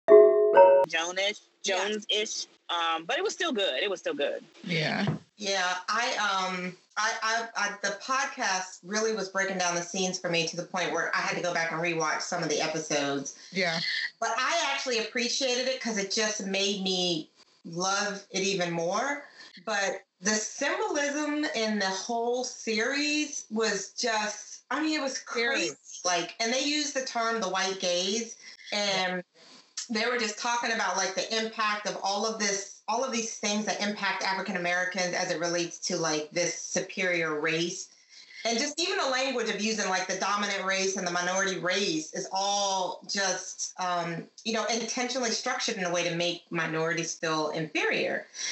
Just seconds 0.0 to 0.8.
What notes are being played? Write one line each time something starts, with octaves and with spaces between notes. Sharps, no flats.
F#4 G#4 E5
A#4 C5 C#5 A#5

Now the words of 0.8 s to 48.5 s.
Jones Jones ish, um, but it was still good. It was still good. Yeah. Yeah, I um, I, I, I, the podcast really was breaking down the scenes for me to the point where I had to go back and rewatch some of the episodes. Yeah. But I actually appreciated it because it just made me love it even more. But the symbolism in the whole series was just, I mean, it was crazy. Like, and they used the term the white gaze, and they were just talking about like the impact of all of this, all of these things that impact African Americans as it relates to like this superior race. And just even the language of using like the dominant race and the minority race is all just, um, you know, intentionally structured in a way to make minorities feel inferior.